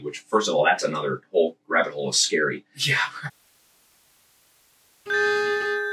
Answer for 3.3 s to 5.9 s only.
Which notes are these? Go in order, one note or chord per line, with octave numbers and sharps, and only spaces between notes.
G#4 G6 A6